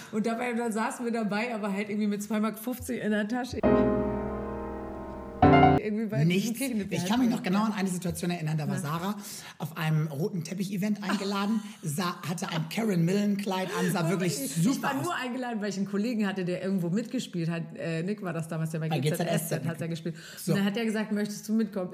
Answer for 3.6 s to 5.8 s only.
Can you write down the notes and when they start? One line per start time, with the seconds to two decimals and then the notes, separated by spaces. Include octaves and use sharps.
3.63 C2 B2 G#3 C4 D#5
5.42 F2 D3 G3 C4 F#5
5.53 F5
5.63 F#5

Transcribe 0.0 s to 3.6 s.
und dabei, dann saßen wir dabei, aber halt irgendwie mit 2,50 Mark in der Tasche